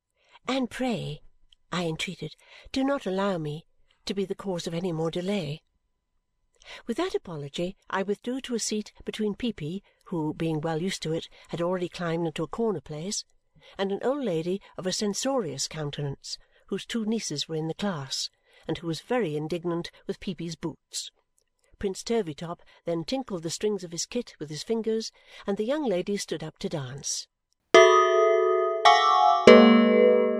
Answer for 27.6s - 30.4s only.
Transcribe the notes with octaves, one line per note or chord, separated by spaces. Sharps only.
F#4 G#4 A4 E5 D#6
F5 F#5 G#5 C#6 D6 E6
G#3 A#3 G4 A4 B4 D#5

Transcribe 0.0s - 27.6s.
And pray I entreated, "do not allow me to be the cause of any more delay." With that apology I withdrew to a seat between Peepy, who, being well used to it, had already climbed into a corner place, and an old lady of a censorious countenance, whose two nieces were in the class, and who was very indignant with Peepy's boots. Prince Turveydrop then tinkled the strings of his kit with his fingers, and the young ladies stood up to dance.